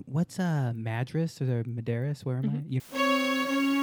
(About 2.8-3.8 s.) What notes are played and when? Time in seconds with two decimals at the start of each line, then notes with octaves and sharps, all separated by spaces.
2.93 C4 C#5
3.48 C#4 C#5